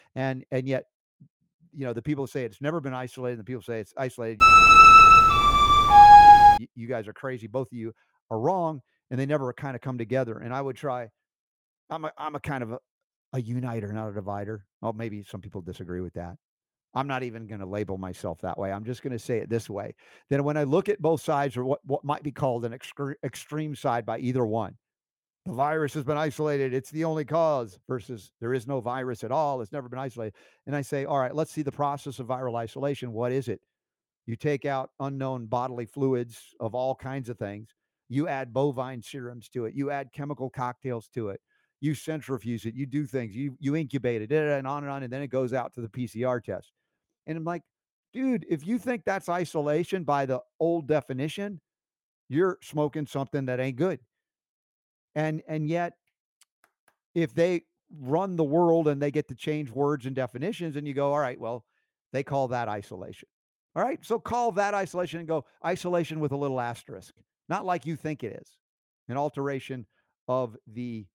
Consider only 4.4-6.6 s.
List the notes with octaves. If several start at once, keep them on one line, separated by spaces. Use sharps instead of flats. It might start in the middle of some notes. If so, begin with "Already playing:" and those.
Already playing: E6
D6
G#5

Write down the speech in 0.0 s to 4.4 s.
And and yet, you know, the people say it's never been isolated, and the people say it's isolated.